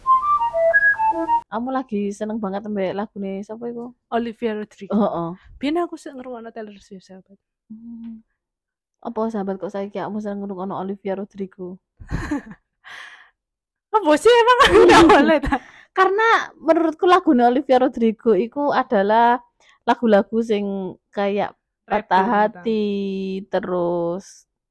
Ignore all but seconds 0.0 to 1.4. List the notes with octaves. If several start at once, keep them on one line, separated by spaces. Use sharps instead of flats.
C6
D6
A#5
E5
G#6
A5
E4
A#5